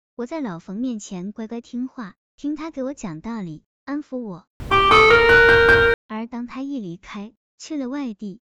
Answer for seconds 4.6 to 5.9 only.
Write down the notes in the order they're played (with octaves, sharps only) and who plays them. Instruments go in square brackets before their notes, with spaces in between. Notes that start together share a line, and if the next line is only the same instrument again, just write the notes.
[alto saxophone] G4 [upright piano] D6
[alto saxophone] A4 [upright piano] D#6
[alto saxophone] A#4 [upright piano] F6
[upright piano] F#6
G6
G6